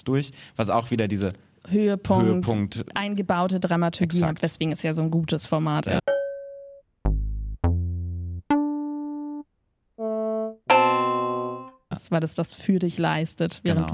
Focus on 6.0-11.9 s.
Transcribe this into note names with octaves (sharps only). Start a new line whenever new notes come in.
C#5
G#1
F2
D4
A3
B2 C4 A5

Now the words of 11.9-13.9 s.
ist, weil es das für dich leistet, während Genau.